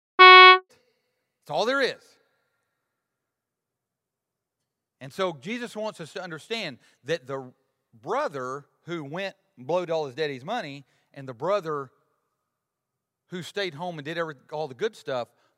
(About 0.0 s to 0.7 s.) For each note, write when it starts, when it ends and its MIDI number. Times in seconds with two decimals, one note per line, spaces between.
0.19 0.51 66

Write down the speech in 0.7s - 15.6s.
That's all there is. And so Jesus wants us to understand that the brother who went and blowed all his daddy's money, and the brother who stayed home and did every, all the good stuff,